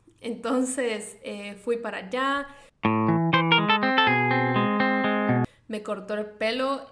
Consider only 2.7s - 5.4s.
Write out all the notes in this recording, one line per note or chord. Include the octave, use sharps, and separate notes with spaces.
A2
E3
E3 C5
A#4
G#3
A4
C4
A4
B2 G#4
C4
G#3
C4
G#3
B2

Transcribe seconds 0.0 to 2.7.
Entonces eh, fui para allá,